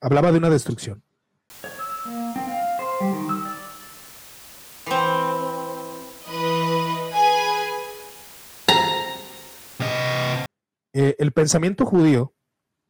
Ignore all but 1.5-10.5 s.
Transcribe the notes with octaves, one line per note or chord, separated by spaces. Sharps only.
C#5
E6
A#3
C4
F5
C5
G3
D#3
E6
D5
E3 C4
E3 B4 D#5
G#4 B4 G#5
A#5
C3 D#5